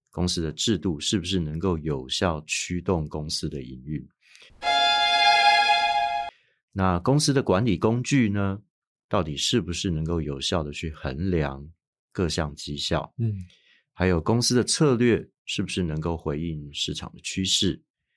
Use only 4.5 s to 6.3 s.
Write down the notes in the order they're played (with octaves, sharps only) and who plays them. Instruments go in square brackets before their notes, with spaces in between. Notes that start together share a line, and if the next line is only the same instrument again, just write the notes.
[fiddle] F5 [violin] G#5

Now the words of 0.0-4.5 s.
公司的制度是不是能够有效驱动公司的营运？